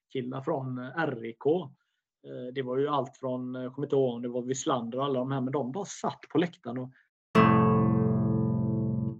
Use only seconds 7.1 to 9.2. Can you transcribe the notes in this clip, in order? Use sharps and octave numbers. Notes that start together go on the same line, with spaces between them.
C2 F2 A2 A3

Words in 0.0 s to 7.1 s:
killar från eh, RIK. Eh, det var ju allt från, eh, jag kommer inte ihåg om det var Wislander och alla de här, men de bara satt på läktaren och